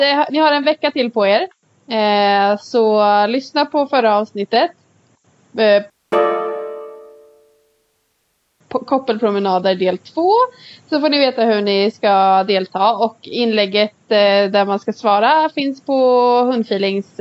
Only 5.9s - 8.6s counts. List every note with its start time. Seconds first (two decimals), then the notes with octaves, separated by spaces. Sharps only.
6.12 F4 A4 D5 D#5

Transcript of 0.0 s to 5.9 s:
det, ni har en vecka till på er. Eh, så lyssna på förra avsnittet. Eh,